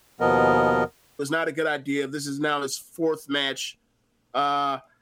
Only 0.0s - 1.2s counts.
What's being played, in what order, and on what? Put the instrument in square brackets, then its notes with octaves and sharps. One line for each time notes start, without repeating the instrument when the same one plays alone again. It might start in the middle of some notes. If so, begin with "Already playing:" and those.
[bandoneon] D#2 B2 F3 B3 A#4 D#5